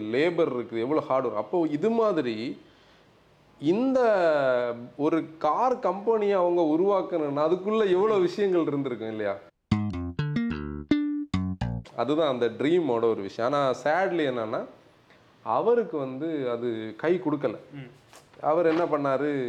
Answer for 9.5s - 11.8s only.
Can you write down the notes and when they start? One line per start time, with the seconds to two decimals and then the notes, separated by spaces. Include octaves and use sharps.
9.71 G#2
9.93 F2
10.19 D3
10.36 A#3
10.50 D2
10.91 D4
11.33 F#2
11.61 A#1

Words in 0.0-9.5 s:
லேபர் இருக்குது எவ்வளோ ஹார்ட் ஒர்க் அப்போ இது மாதிரி இந்த ஒரு கார் கம்பெனியை அவங்க உருவாக்கணும்னா அதுக்குள்ளே எவ்வளோ விஷயங்கள் இருந்திருக்கும் இல்லையா?